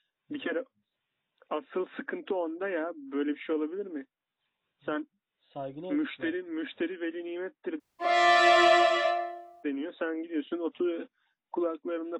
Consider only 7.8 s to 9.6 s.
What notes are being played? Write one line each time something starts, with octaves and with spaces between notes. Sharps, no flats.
F4 D5 E5